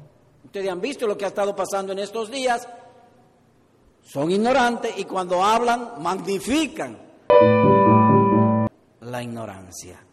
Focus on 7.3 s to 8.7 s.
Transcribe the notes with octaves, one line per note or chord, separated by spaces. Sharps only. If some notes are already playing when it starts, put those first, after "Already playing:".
Already playing: B4 D5
A2
G3
A2
G3
A2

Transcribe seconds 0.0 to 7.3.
Ustedes han visto lo que ha estado pasando en estos días. Son ignorantes y cuando hablan magnifican